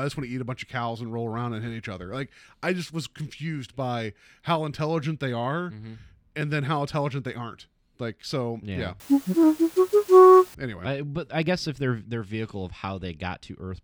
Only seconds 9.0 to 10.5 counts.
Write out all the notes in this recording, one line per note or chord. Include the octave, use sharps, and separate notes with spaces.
C#4
F#3
E4
D#4
E4
F#4
G#4
F#4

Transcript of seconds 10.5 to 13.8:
anyway, I, but I guess if their their vehicle of how they got to Earth